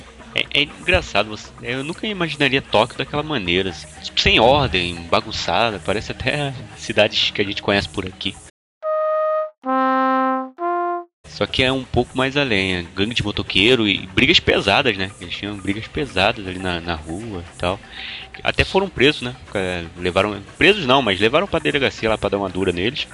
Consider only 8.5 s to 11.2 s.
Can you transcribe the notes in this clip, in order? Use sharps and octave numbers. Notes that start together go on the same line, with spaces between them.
D#5
C4
F4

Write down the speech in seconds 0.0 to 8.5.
é, é engraçado. Você, eu nunca imaginaria Tóquio daquela maneira, assim, tipo, sem ordem, bagunçada. Parece até cidades que a gente conhece por aqui.